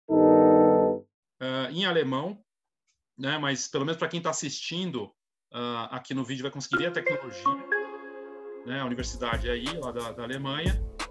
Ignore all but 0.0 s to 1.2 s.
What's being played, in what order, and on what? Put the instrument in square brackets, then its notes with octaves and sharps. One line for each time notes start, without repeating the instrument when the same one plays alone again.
[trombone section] G2 D#3 G3 B3 D#4 A4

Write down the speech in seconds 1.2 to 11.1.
uh, em alemão, né, mas pelo menos para quem está assistindo uh, aqui no vídeo vai conseguir ver a tecnologia. Né, a universidade aí, lá da, da Alemanha,